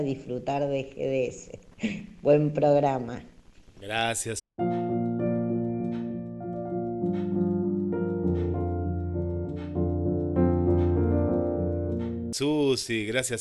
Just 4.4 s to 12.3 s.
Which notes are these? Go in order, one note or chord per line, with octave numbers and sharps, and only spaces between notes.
A#2 F3 F5
A#2 F3
A#2 F3 D5
A#2 F3
A#2 F3
A#2 F3
A#2 F3 F5
D5
F5
A#2 F3
G2 F3
G2 F3
G2 F3
G2 F3 A#4
F2 D3 F3
F2 D3 F3 F4
F2 D3 F3
F2 D3 F3 D4
F2 D3 F3
F2 D3 F3 F4
F2 D3 F3
F2 D3 F3 C4
F2 D3 F3
F2 D3 F3 A#3
D4
F2 D3 F3 C4
F2 D3 F3
A#2 F3 A#3
A#2